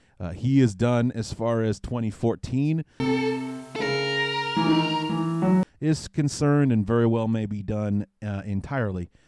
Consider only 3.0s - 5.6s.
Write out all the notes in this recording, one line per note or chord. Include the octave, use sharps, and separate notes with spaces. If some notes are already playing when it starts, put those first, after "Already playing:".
Already playing: C3 A4
A4
C#3 A#4
E3
D#3
E3
F#3